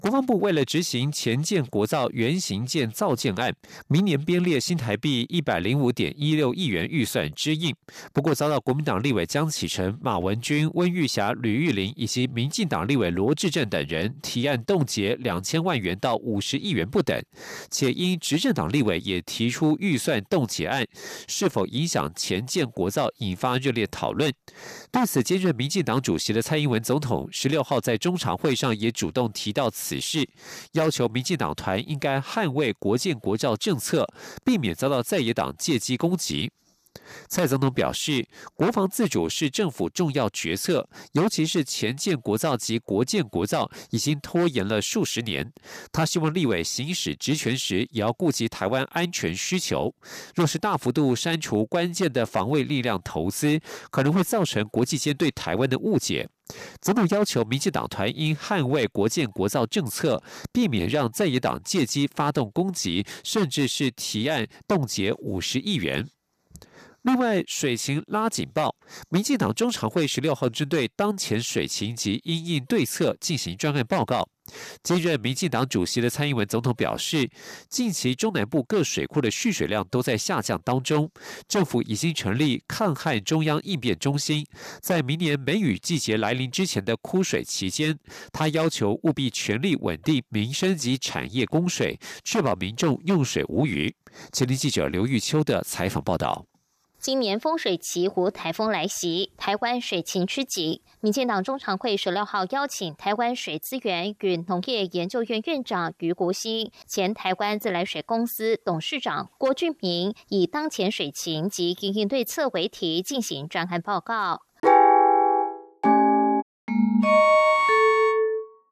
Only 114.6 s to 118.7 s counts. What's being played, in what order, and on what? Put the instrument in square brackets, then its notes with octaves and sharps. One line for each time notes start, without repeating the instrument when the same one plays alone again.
[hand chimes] E4 G4 G#4 B4 G5 G#5
A3 C#4 G4 G#5
[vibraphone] G#3 A#3
[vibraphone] D#5 [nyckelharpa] A#5 C#6
[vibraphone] A4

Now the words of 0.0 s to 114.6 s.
国防部为了执行前建国造原型舰造舰案，明年编列新台币一百零五点一六亿元预算支应。不过遭到国民党立委江启臣、马文君、温玉霞、吕玉玲以及民进党立委罗志正等人提案冻结两千万元到五十亿元不等。且因执政党立委也提出预算冻结案，是否影响前建国造，引发热烈讨论。对此，兼任民进党主席的蔡英文总统十六号在中常会上也主动提到此此事，要求民进党团应该捍卫国建国教政策，避免遭到在野党借机攻击。蔡总统表示，国防自主是政府重要决策，尤其是前建国造及国建国造已经拖延了数十年。他希望立委行使职权时，也要顾及台湾安全需求。若是大幅度删除关键的防卫力量投资，可能会造成国际间对台湾的误解。总统要求民进党团应捍卫国建国造政策，避免让在野党借机发动攻击，甚至是提案冻结五十亿元。另外，水情拉警报，民进党中常会十六号针对当前水情及因应对策进行专案报告。接任民进党主席的蔡英文总统表示，近期中南部各水库的蓄水量都在下降当中，政府已经成立抗旱中央应变中心，在明年梅雨季节来临之前的枯水期间，他要求务必全力稳定民生及产业供水，确保民众用水无虞。前天记者刘玉秋的采访报道。今年风水期湖台风来袭，台湾水情吃紧。民进党中常会十六号邀请台湾水资源与农业研究院院长余国兴、前台湾自来水公司董事长郭俊明，以当前水情及应应对策为题进行专案报告。